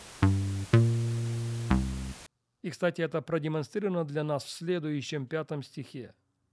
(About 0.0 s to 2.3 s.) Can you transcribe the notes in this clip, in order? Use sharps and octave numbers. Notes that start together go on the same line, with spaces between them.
G2
A#2
C2